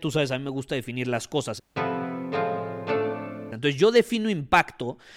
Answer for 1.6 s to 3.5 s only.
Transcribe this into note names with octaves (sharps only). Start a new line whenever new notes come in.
C3 F3 B3 E4 A4
A2 F3 G#3 C4 F4
F3 A3 D4 A4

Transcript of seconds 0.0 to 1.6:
Tú sabes, a mí me gusta definir las cosas.